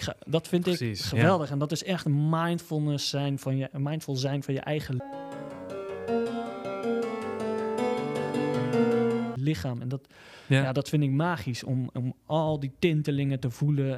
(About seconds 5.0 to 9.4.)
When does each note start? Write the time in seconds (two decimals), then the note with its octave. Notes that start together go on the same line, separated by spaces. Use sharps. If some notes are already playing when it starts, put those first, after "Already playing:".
Already playing: C#4
5.13 E3
5.32 D2
5.50 F#2
5.70 G3
5.89 F#2
6.08 A#3
6.26 A#3 C4
6.46 G3
6.65 G3
6.83 A#3
7.02 A3
7.21 G2
7.40 A3
7.58 G2
7.78 A3 B3
7.97 D3
8.15 G2 B3
8.34 D3 B3
8.54 B2
8.73 A#3
8.91 B2
9.10 A#3